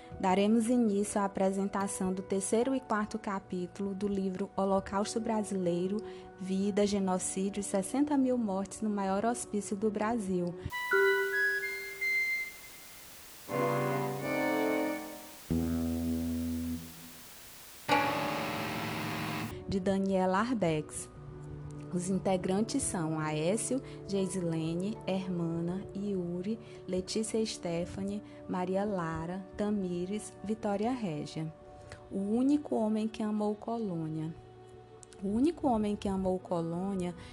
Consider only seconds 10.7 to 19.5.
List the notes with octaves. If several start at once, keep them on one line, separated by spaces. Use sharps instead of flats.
B5
G4 F6 F#6
G#6
C7
C7
G2 C#3 B3 F4
A3 C4 D#4 D5 F#5
E2
D#2 A2 C#4 D4